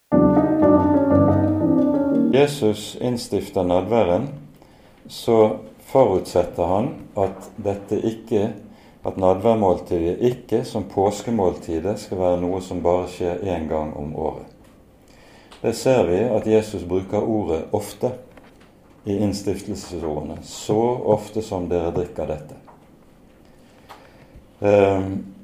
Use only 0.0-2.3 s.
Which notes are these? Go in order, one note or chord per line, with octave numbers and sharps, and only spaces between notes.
E2 C#3 F#3 D4
D#4
G#1 F#2 D#3 D4
D4
C#4
G1 G2 E3 D4
D#4
F2 C3 E3 D4
D4
C#4
D#3 G3 A#3